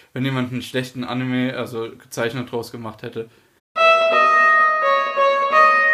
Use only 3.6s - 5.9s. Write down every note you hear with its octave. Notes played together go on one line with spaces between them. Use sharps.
E5
D#5
C#5
C#5
D#5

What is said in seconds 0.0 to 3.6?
Wenn jemand einen schlechten Anime, also gezeichnet draus gemacht hätte,